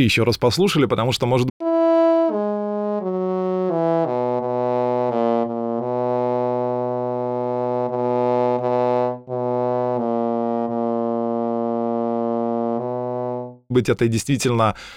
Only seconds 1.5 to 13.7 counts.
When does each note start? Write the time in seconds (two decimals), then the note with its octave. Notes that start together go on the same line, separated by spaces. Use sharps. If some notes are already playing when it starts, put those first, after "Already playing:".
1.62 E4
2.31 G#3
3.01 F#3
3.71 E3
4.06 B2
4.41 B2
5.10 A#2
5.46 A#2
5.80 B2
7.89 B2
8.60 B2
9.29 B2
9.99 A#2
10.69 A#2
12.78 B2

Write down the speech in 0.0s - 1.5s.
еще раз послушали, потому что, может